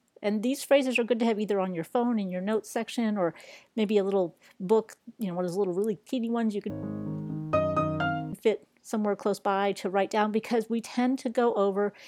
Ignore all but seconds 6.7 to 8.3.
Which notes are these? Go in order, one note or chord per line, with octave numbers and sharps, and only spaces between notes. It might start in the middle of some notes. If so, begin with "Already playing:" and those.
Already playing: G#1 C#5
G#3
D#3
D#3
F#2 D#5 D#6
D#3 D#5 D#6
C4 F5 F6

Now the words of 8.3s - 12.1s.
fit somewhere close by to write down because we tend to go over